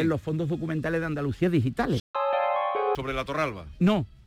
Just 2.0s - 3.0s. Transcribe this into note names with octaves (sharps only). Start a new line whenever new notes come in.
C#5 G#5 A5 C6 D#6 E6
D5 F5 G5 G#5 C6
C#6
G#4 A4 C5 F#5 G#5